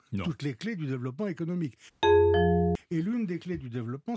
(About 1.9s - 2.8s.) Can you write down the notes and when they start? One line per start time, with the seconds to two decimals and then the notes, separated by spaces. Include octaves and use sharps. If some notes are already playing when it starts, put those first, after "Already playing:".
2.03 F2 G#4
2.34 F3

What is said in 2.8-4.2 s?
Et l'une des clés du développement,